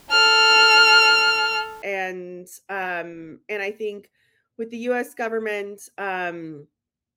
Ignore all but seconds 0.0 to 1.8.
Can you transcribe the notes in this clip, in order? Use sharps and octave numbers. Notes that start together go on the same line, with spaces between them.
A4 F6